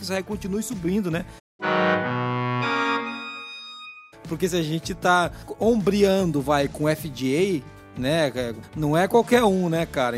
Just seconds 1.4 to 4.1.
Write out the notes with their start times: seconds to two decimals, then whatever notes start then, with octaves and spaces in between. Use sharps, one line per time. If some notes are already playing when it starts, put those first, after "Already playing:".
1.62 G#2 D#3 F#3 B4
2.03 B2
2.61 A#3 C#4 D6 D#6
3.06 D#6